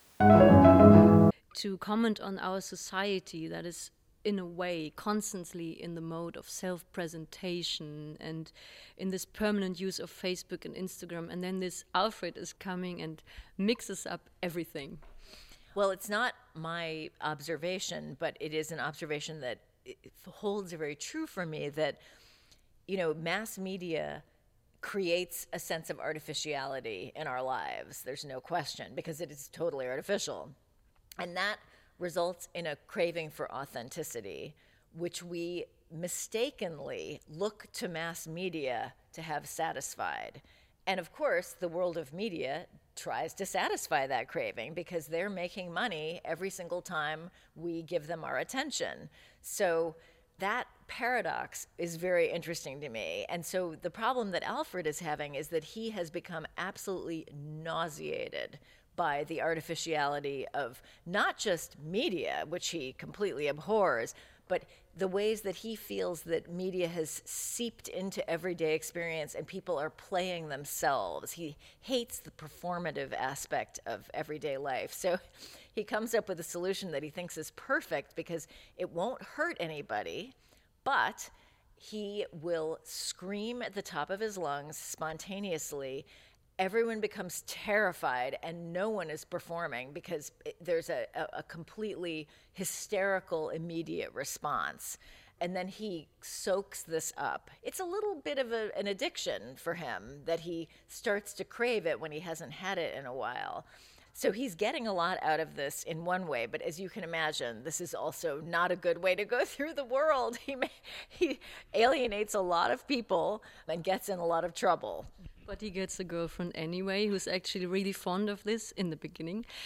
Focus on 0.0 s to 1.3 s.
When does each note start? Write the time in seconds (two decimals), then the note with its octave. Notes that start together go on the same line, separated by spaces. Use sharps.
0.20 G#2 F#5
0.30 E5
0.35 E3
0.40 C#5
0.50 F#2
0.64 E3 E5
0.80 G#2 E5
0.95 E3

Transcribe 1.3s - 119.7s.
to comment on our society that is in a way constantly in the mode of self presentation and in this permanent use of Facebook and Instagram. And then this Alfred is coming and mixes up everything. Well, it's not my observation, but it is an observation that holds very true for me that, you know, mass media creates a sense of artificiality in our lives. There's no question because it is totally artificial. And that results in a craving for authenticity, which we mistakenly look to mass media to have satisfied. And of course, the world of media tries to satisfy that craving because they're making money every single time we give them our attention. So that paradox is very interesting to me. And so the problem that Alfred is having is that he has become absolutely nauseated by the artificiality of not just media, which he completely abhors, but the ways that he feels that media has seeped into everyday experience and people are playing themselves. He hates the performative aspect of everyday life. So he comes up with a solution that he thinks is perfect because it won't hurt anybody, but he will scream at the top of his lungs spontaneously everyone becomes terrified and no one is performing because there's a, a, completely hysterical immediate response and then he soaks this up it's a little bit of a, an addiction for him that he starts to crave it when he hasn't had it in a while so he's getting a lot out of this in one way, but as you can imagine, this is also not a good way to go through the world. He may, he alienates a lot of people and gets in a lot of trouble. But he gets a girlfriend anyway who's actually really fond of this in the beginning.